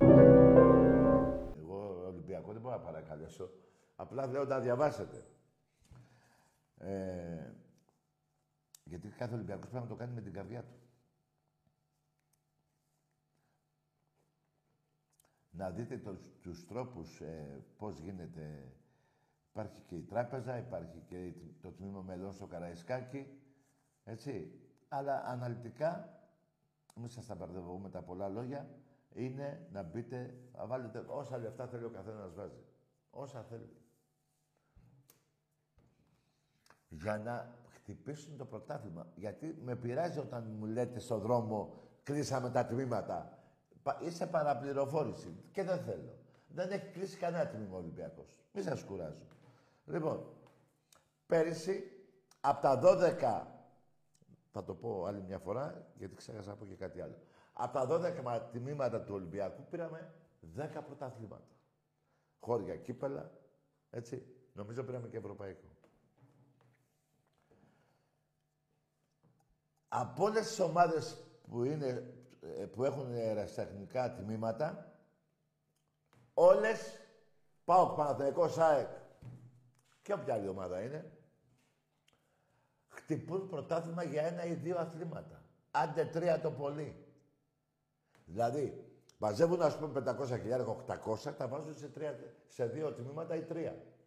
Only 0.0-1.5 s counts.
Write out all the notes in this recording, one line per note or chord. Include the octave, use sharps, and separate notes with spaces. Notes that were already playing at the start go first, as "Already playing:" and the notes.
C#2 C3 E3 C#5
D5
B4 C#5
A#4 C5
C#5